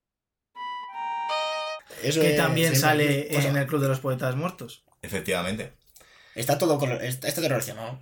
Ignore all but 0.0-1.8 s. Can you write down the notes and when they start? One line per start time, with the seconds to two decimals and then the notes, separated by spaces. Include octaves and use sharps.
0.56 B5
0.91 G5 A#5
1.29 D#5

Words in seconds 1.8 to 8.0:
eso Que es- también sale cosa. en el Club de los Poetas Muertos. Efectivamente. Está todo, está, está todo relacionado.